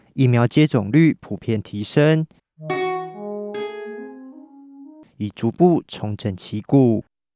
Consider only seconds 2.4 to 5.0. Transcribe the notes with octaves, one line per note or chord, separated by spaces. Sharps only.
D#3
E3 F#4
G#3
A3 G#4
A3
C4
D#4
C#4
D#4